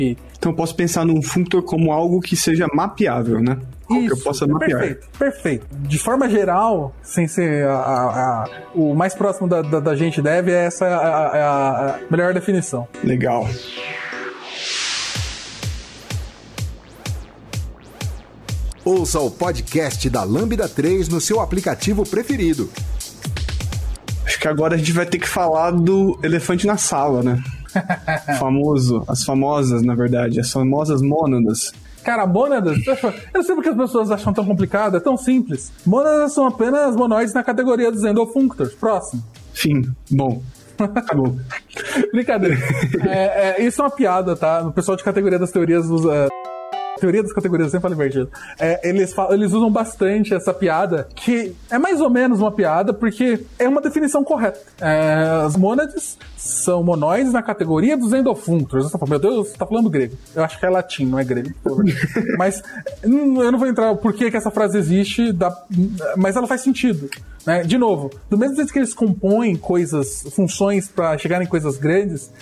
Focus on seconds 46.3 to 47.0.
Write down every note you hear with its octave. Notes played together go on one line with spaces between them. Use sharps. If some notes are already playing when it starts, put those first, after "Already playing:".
Already playing: F#4 C5
E5
G4 D5 F#5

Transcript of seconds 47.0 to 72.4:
Teoria das categorias, sempre falo invertido. É, eles, falam, eles usam bastante essa piada, que é mais ou menos uma piada, porque é uma definição correta. É, as mônades são monóides na categoria dos endofunctors. Tá meu Deus, você tá falando grego. Eu acho que é latim, não é grego. mas hum, eu não vou entrar por que, que essa frase existe, mas ela faz sentido. Né? De novo, do mesmo jeito que eles compõem coisas, funções para chegar em coisas grandes,